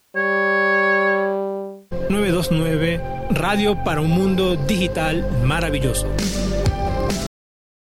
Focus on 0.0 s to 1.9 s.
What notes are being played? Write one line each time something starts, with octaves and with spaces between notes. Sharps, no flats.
G3 C#5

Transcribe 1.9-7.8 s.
929, radio para un mundo digital maravilloso.